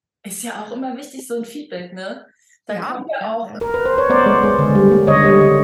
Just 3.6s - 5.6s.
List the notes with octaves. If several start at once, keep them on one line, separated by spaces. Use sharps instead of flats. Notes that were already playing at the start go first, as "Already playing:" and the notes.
A#4
B4
C5
C#5
B3 C5 D5
G#3
G#3
D3
G3
A#3
D3 C#5 D#5
G3
D3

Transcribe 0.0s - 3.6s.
Ist ja auch immer wichtig, so ein Feedback, ne? Da ja, kommen wir auch ja.